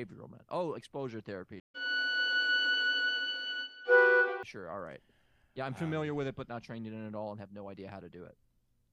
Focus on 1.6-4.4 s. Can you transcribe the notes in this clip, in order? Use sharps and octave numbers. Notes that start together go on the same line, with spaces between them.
F#6
F#4 G4 B4 F#6